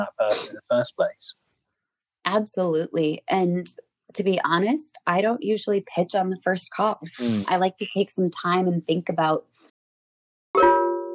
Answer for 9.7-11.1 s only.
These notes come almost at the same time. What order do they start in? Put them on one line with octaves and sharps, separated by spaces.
G4 A#4 C#5 F4